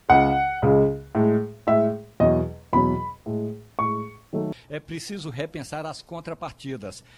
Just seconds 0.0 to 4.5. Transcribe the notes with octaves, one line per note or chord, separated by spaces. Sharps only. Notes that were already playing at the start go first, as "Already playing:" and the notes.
C#2 C#3 G#3 F#5
C#2 C#3 G#3
A2 G#3
A2 G#3 E5
E2 B2 F#3 D#5
E2 B2 F#3 B5
A2 G#3
A2 G#3 C#6
D#3 F#3 A3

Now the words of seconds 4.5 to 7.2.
É preciso repensar as contrapartidas.